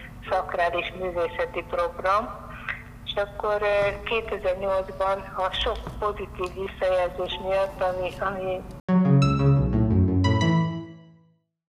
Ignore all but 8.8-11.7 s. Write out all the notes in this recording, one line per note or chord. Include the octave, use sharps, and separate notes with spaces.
F#3
C#3
C#2 E6
C#3
B1
A2
F#2
F#2
A2 B5
E3 B5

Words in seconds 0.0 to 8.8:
szakrális művészeti program, és akkor 2008-ban a sok pozitív visszajelzés miatt, ami, ami